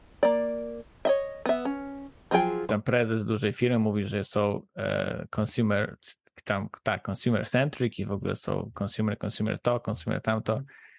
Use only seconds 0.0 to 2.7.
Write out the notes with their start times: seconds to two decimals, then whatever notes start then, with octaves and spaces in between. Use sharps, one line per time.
0.23 A#3 D5
1.05 C#5 D#5 E5
1.46 B3 E5
1.65 C#4
2.31 F3 F#3 F4 G#4 G5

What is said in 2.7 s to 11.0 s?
tam prezes dużej firmy mówi, że są e, consumer, tam, tak, consumer centric i w ogóle są consumer, consumer to, consumer tamto.